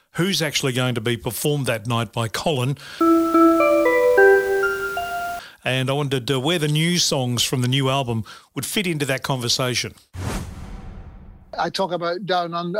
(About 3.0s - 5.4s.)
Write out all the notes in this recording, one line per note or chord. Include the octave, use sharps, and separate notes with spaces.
E4
E4
D5
B4
G4
F6
F5